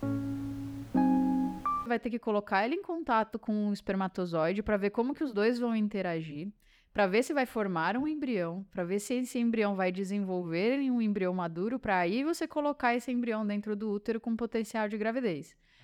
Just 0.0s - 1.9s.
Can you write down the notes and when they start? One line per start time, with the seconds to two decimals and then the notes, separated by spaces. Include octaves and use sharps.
0.03 A2 C#4
0.95 F#3 C4 D#4 G#5
1.66 D6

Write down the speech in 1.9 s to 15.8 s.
vai ter que colocar ele em contato com o espermatozoide para ver como que os dois vão interagir, para ver se vai formar um embrião, para ver se esse embrião vai desenvolver em um embrião maduro, para aí você colocar esse embrião dentro do útero com potencial de gravidez.